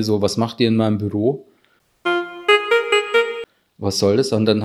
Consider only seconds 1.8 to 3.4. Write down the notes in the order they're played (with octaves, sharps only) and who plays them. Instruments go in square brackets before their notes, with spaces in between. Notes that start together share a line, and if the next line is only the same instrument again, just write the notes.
[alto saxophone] F4
G#4
A#4
G#4
A#4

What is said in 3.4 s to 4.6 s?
Was soll das? Und dann